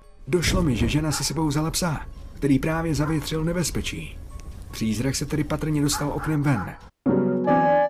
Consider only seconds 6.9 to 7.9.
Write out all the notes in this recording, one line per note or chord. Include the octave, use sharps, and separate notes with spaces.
C#3 F#3 G3 B3
D3 E3 C4 D5 G#5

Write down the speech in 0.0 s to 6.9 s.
Došlo mi, že žena si sebou vzala psa, který právě zavětřil nebezpečí. Přízrak se tedy patrně dostal oknem ven